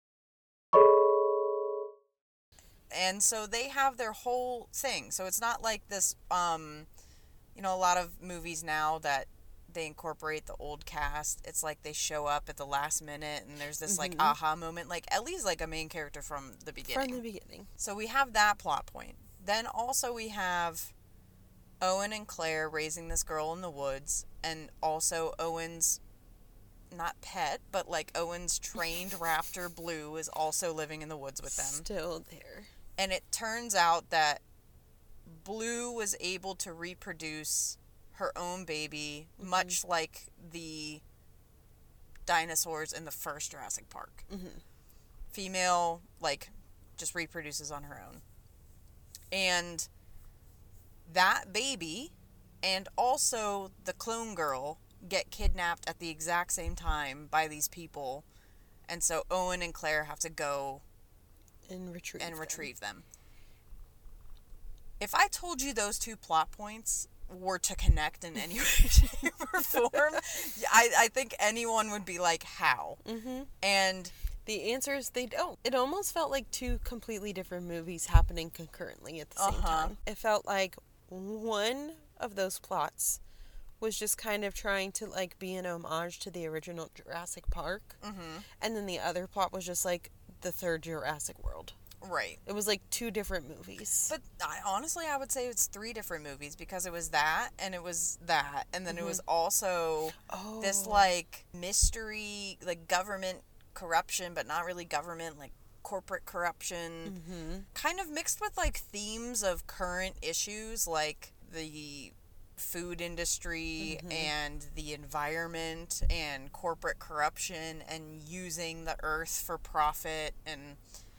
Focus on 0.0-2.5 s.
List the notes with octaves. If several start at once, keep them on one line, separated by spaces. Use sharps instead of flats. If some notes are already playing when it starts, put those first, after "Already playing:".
G#4 A4 C#5 D#5 B5 C#6